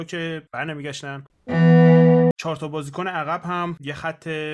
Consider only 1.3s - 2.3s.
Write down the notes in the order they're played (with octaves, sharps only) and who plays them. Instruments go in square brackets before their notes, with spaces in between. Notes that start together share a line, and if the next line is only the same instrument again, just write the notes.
[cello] E3 [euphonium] B3